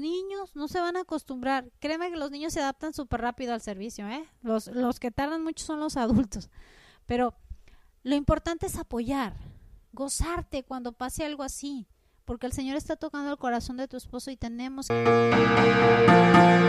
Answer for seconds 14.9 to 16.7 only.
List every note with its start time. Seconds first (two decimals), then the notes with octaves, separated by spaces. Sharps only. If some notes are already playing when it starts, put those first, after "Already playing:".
Already playing: A#2
15.05 A#2
15.32 C2
15.57 C2
15.82 A#2
16.08 F3
16.34 F3